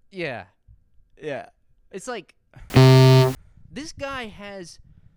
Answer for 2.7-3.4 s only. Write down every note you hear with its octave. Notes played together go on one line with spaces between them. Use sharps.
C3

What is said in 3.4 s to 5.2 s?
this guy has